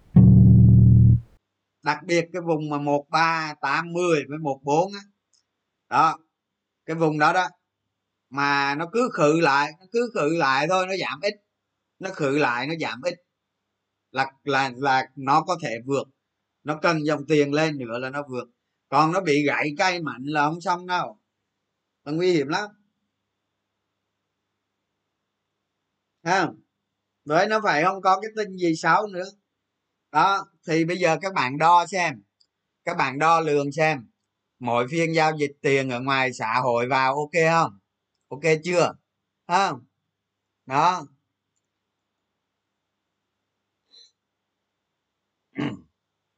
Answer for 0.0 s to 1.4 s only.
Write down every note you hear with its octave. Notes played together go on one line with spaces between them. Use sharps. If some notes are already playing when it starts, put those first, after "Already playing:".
D#1 A#2 C#3 F#3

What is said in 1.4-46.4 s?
đặc biệt cái vùng mà một ba tám mươi với một bốn á. Đó, cái vùng đó đó, mà nó cứ khự lại, nó cứ khự lại thôi, nó giảm ít, nó khự lại, nó giảm ít. Là là là nó có thể vượt, nó cần dòng tiền lên nữa là nó vượt. Còn nó bị gãy cây mạnh là không xong đâu. Là nguy hiểm lắm. Không? Với nó phải không có cái tin gì xấu nữa đó, thì bây giờ các bạn đo xem. Các bạn đo lường xem. Mỗi phiên giao dịch tiền ở ngoài xã hội vào ok không? Ok chưa? Không? Đó.